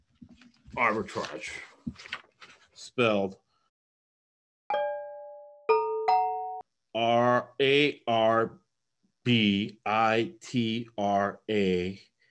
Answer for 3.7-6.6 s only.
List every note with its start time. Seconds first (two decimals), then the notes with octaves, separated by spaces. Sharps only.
4.70 D5 G#5
5.69 A4 A#5
6.08 F#5 A#5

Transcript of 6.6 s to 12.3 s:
R A R B I T R A